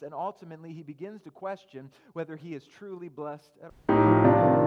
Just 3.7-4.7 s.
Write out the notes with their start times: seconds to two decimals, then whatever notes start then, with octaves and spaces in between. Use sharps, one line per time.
3.89 A2 D#4 G4
4.06 F3
4.24 C3 D4 F4
4.42 D#3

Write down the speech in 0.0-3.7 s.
and ultimately he begins to question whether he is truly blessed at